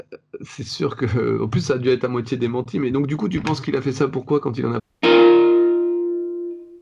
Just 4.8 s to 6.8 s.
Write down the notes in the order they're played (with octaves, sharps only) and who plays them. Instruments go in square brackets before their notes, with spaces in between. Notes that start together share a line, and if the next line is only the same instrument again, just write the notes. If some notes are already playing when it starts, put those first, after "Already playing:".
[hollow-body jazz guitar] D#4 F4 A#4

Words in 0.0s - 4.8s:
c'est sûr que. En plus, ça a dû être à moitié démenti. Mais donc, du coup, tu penses qu'il a fait ça pourquoi quand il en a